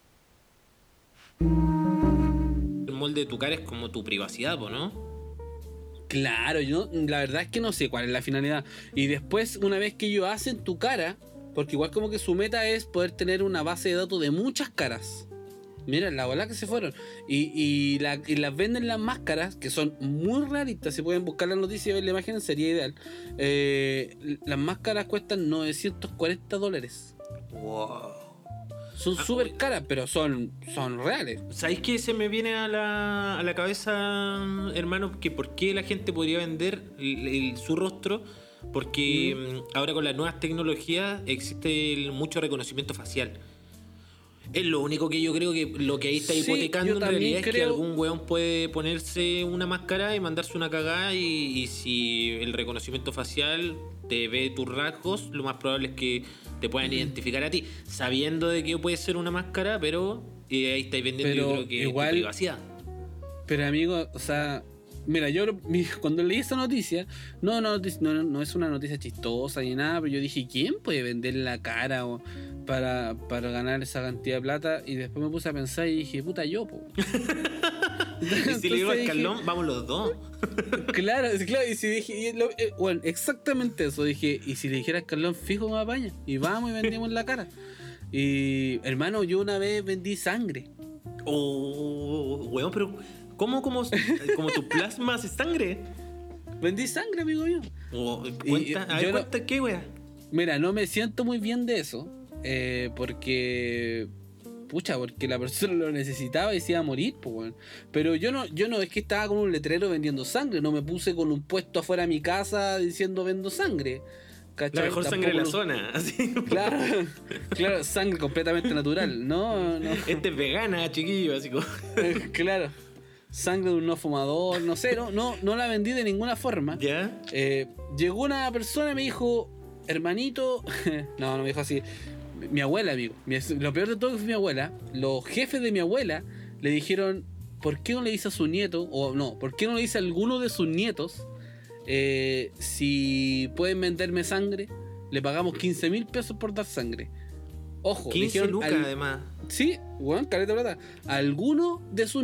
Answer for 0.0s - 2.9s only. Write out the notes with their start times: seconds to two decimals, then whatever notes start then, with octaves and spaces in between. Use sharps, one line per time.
1.41 B1 E3 D#4
1.85 F#3
2.03 B1 C#3 F#3 D4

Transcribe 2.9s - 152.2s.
el molde de tu cara es como tu privacidad, ¿no? Claro, yo la verdad es que no sé cuál es la finalidad. Y después, una vez que ellos hacen tu cara, porque igual como que su meta es poder tener una base de datos de muchas caras. Mira, la bola que se fueron. Y, las venden las máscaras, que son muy realistas. Si pueden buscar la noticia y ver la imagen, sería ideal. Eh, las máscaras cuestan 940 dólares. Wow. Son ah, súper caras, pero son, son reales. ¿Sabéis que se me viene a la, a la cabeza, hermano, que por qué la gente podría vender su rostro? Porque mm. Mm, ahora con las nuevas tecnologías existe mucho reconocimiento facial. Es lo único que yo creo que lo que ahí está hipotecando en realidad es que algún weón puede ponerse una máscara y mandarse una cagada y, y, si el reconocimiento facial te ve tus rasgos, lo más probable es que te puedan identificar a ti, sabiendo de que puede ser una máscara, pero eh, ahí estáis vendiendo yo creo que igual, privacidad. Pero amigo, o sea, mira, yo cuando leí esa noticia, no, no, no, no es una noticia chistosa ni nada, pero yo dije, ¿quién puede vender la cara para, para ganar esa cantidad de plata? Y después me puse a pensar y dije, puta, yo, po. y si le digo al Carlón, vamos los dos. claro, claro, y si dije, eh, bueno, exactamente eso, dije, y si le dijera al Carlón, fijo me apaña, y vamos y vendimos la cara. Y hermano, yo una vez vendí sangre. Oh, weón, pero ¿cómo, cómo, como tu plasma hace sangre? Vendí sangre, amigo mío. Oh, cuenta, a ver, cuenta qué, weón. Mira, no me siento muy bien de eso. Eh, porque pucha, porque la persona lo necesitaba y se iba a morir, pues, Pero yo no, yo no es que estaba con un letrero vendiendo sangre, no me puse con un puesto afuera de mi casa diciendo vendo sangre. La mejor sangre de la zona, así. Claro, claro, sangre completamente natural, no, no. Este es vegana, chiquillo, así como. claro. Sangre de un no fumador, no sé, no, no, no la vendí de ninguna forma. ¿Ya? Eh, llegó una persona y me dijo, hermanito, no, no me dijo así, mi abuela, amigo. lo peor de todo fue mi abuela. Los jefes de mi abuela le dijeron, ¿por qué no le dice a su nieto, o no, ¿por qué no le dice a alguno de sus nietos eh, si pueden venderme sangre? Le pagamos 15 mil pesos por dar sangre. Ojo, 15 lucas además. Sí, bueno, careta plata. Alguno de sus